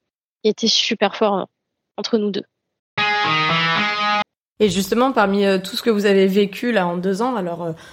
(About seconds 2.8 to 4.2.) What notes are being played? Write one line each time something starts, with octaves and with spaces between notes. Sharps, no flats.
G#3
D#3
E3
G#3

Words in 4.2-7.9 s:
Et justement, parmi euh, tout ce que vous avez vécu là en deux ans, alors